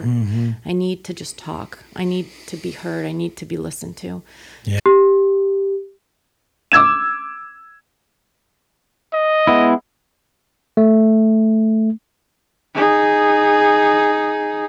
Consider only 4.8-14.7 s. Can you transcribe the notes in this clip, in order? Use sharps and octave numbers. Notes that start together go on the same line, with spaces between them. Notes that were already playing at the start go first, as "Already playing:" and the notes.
G4
D6 E6 G#6 E7
D#5
G#3 B3 E4
A3
D#4 G#4